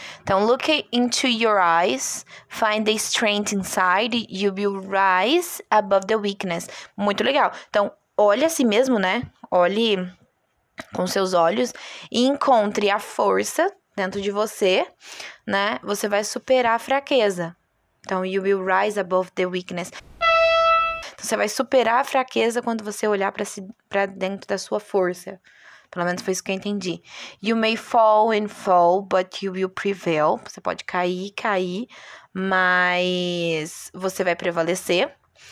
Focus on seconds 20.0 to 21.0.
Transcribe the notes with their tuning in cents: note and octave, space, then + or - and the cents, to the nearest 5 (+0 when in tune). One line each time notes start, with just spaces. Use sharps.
E5 +0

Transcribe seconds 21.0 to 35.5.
Então, você vai superar a fraqueza quando você olhar para si, dentro da sua força. Pelo menos foi isso que eu entendi. You may fall and fall, but you will prevail. Você pode cair, cair, mas você vai prevalecer.